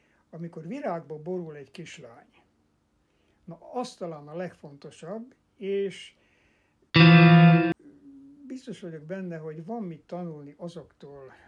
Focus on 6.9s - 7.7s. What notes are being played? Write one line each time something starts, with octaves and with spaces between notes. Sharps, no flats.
E3 F3